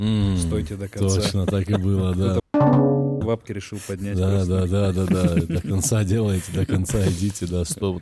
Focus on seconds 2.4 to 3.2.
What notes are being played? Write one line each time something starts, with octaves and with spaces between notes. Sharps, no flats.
D4
C#3
B3
C#3